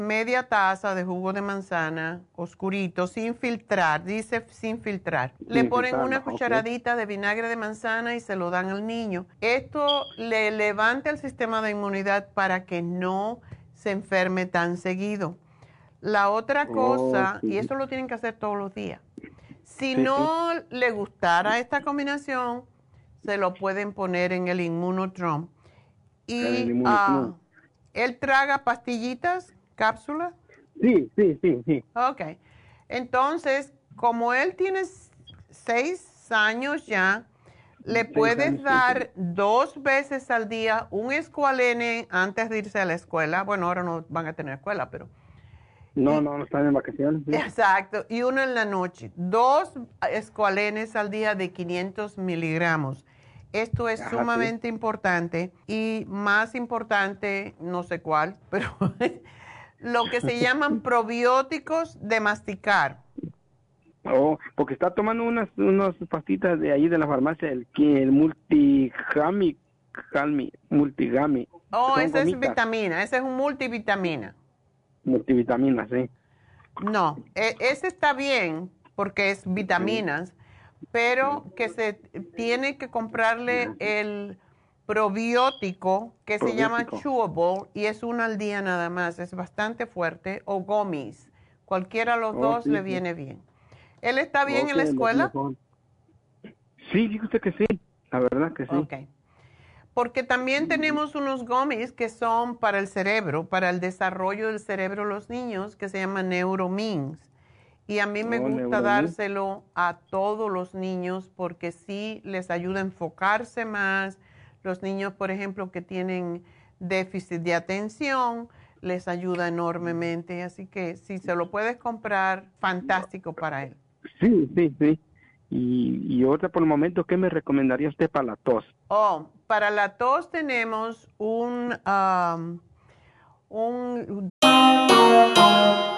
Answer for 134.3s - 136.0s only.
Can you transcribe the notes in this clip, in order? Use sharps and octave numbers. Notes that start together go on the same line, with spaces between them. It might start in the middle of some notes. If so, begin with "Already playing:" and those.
C4 D#4
A#3 F#4
G#3 F4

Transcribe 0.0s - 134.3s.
media taza de jugo de manzana oscurito, sin filtrar, dice sin filtrar. le ponen una cucharadita de vinagre de manzana y se lo dan al niño. Esto le levanta el sistema de inmunidad para que no se enferme tan seguido. La otra cosa, y eso lo tienen que hacer todos los días, si no le gustara esta combinación, se lo pueden poner en el Immunotron y uh, él traga pastillitas, cápsulas. Sí, sí, sí, sí. Ok. Entonces, como él tiene seis años ya, le puedes dar dos veces al día un escualene antes de irse a la escuela. Bueno, ahora no van a tener escuela, pero... No, no, no están en vacaciones. Exacto. Y uno en la noche. Dos escualenes al día de 500 miligramos. Esto es sumamente importante y más importante, no sé cuál, pero lo que se llaman probióticos de masticar. Oh, porque está tomando unas, unas pastitas de ahí de la farmacia, el, el multigami, multigami. Oh, esa es vitamina, ese es un multivitamina. Multivitamina, sí. No, e, ese está bien porque es vitaminas, pero que se tiene que comprarle el probiótico que se llama chewable y es uno al día nada más, es bastante fuerte, o gomis. Cualquiera de los oh, dos le viene bien. ¿Él está bien en la escuela? Sí, dice que sí, la verdad que sí. Okay. Porque también tenemos unos gomis que son para el cerebro, para el desarrollo del cerebro de los niños, que se llaman Neuromins. Y a mí me gusta dárselo a todos los niños porque sí les ayuda a enfocarse más. Los niños, por ejemplo, que tienen déficit de atención, les ayuda enormemente. Así que si se lo puedes comprar, fantástico para él. Sí, sí, sí. Y, y otra por el momento, ¿qué me recomendaría usted para la tos? Oh, para la tos tenemos un... Um, un